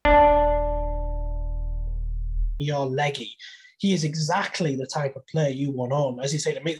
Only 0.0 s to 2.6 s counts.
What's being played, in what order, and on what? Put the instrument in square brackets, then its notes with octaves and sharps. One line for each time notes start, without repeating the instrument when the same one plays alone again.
[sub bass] D#1 [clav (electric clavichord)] D4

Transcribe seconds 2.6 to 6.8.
you're leggy, he is exactly the type of player you want on, as you say, to make